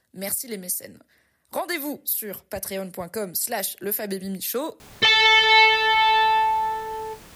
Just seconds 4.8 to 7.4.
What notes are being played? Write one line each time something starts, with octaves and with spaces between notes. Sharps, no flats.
A4 A5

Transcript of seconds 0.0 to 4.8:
Merci les mécènes. Rendez-vous sur patreon.com slash Show